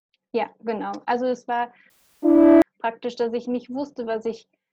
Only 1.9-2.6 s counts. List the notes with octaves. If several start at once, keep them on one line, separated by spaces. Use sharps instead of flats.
D4 E4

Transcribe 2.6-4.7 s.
praktisch, dass ich nicht wusste, was ich,